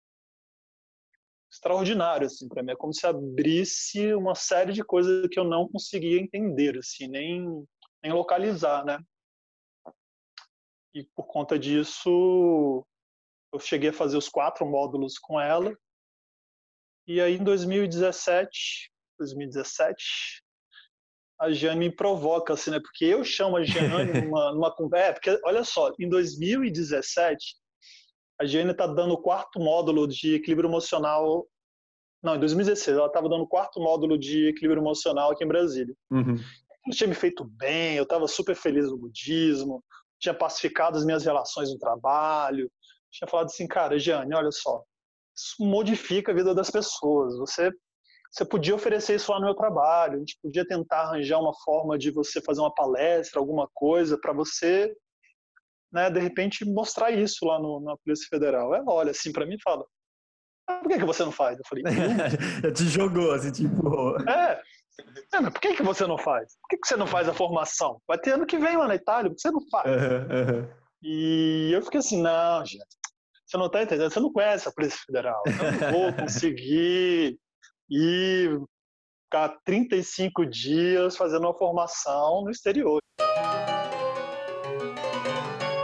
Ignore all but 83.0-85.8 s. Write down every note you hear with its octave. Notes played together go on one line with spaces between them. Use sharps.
C4 D#5
E3
D#5
G3
E3 D5
C4
C5
E3
B3 C#5
D4
F#3
C#3
B3
D4
C5
B3 B4
D3 C5
B4
G3
D3 C#5